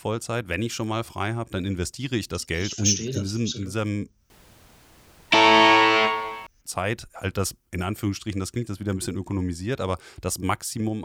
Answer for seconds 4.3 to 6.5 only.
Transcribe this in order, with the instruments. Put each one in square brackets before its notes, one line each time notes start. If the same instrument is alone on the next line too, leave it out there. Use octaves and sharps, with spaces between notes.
[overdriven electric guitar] E4 A4 [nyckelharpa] A#5 C#6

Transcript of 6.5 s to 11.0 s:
Zeit halt das, in Anführungsstrichen, das klingt das wieder ein bisschen ökonomisiert, aber das Maximum